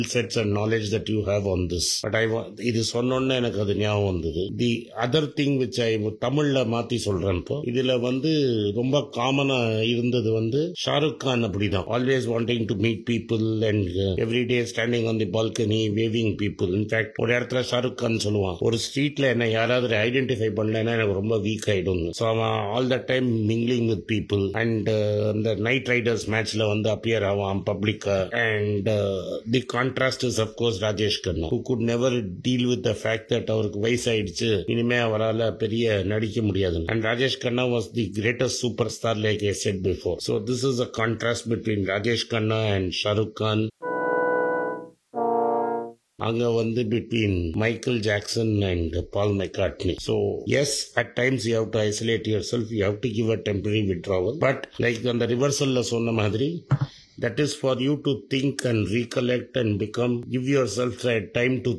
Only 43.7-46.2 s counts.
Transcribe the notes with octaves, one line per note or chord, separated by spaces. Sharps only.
B1 D3 E3 B4
A#2 D3 A#3